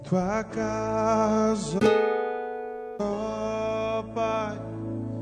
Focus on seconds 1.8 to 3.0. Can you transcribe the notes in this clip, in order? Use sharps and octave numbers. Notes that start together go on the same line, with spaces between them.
B3 G#4 A4 D#5